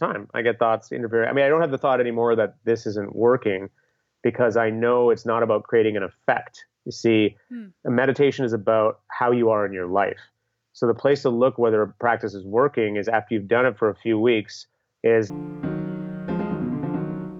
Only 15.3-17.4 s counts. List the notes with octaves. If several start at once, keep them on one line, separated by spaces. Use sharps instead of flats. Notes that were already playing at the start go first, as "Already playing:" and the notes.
Already playing: D3 F3
D#3 F#3
F3 G#3
F3 G#3
D#3 F#3
B2
D3
D3 F3
D#3 F#3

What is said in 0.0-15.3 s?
time. I get thoughts interfering. I mean, I don't have the thought anymore that this isn't working because I know it's not about creating an effect. You see, hmm. meditation is about how you are in your life. So the place to look whether a practice is working is after you've done it for a few weeks is